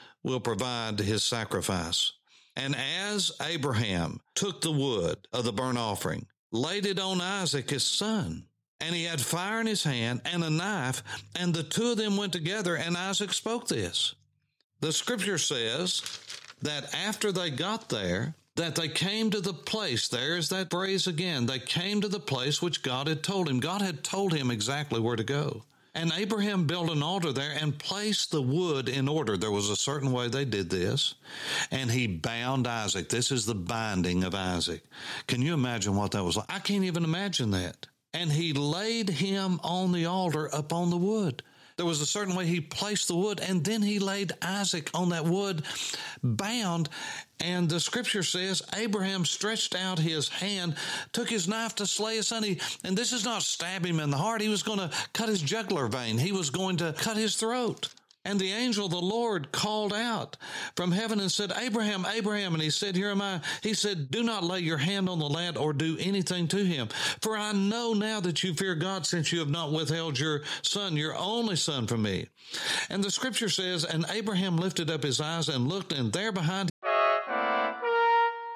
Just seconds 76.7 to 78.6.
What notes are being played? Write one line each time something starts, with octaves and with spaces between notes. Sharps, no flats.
F#4 G#4 C#5 D#5 E5
A3 A#3 C4 E4 D5 F#5
A#4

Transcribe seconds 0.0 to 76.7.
will provide his sacrifice. And as Abraham took the wood of the burnt offering, laid it on Isaac, his son, and he had fire in his hand and a knife, and the two of them went together, and Isaac spoke this. The scripture says that after they got there, that they came to the place. There's that phrase again. They came to the place which God had told him. God had told him exactly where to go. And Abraham built an altar there and placed the wood in order. There was a certain way they did this. And he bound Isaac. This is the binding of Isaac. Can you imagine what that was like? I can't even imagine that and he laid him on the altar upon the wood. There was a certain way he placed the wood, and then he laid Isaac on that wood, bound. And the scripture says Abraham stretched out his hand, took his knife to slay his son. He, and this is not stab him in the heart. He was going to cut his jugular vein. He was going to cut his throat. And the angel of the Lord called out from heaven and said, Abraham, Abraham. And he said, Here am I. He said, Do not lay your hand on the lad or do anything to him. For I know now that you fear God since you have not withheld your son, your only son from me. And the scripture says, And Abraham lifted up his eyes and looked, and there behind